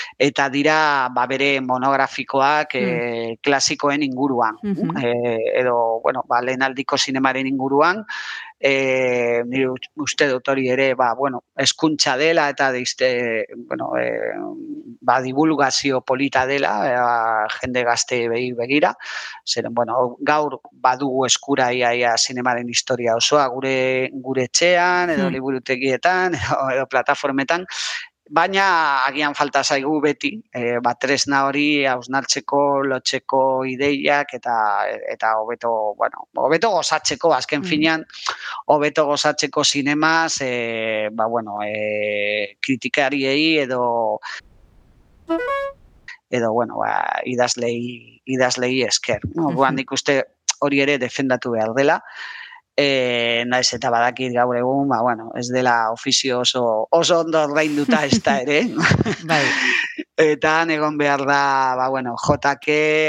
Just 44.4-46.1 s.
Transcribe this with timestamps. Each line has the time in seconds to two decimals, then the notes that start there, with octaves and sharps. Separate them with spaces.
45.29 E4
45.39 B4
45.48 C#5